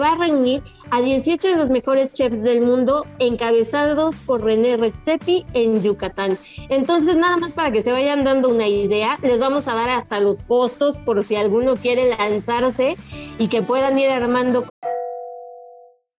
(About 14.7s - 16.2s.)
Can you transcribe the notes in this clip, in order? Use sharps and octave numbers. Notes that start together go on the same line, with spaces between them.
B4 F5 F#5